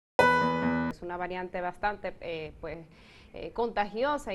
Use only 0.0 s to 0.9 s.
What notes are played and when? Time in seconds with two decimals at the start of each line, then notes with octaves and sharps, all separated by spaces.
0.19 E2 B4
0.41 E2
0.62 E2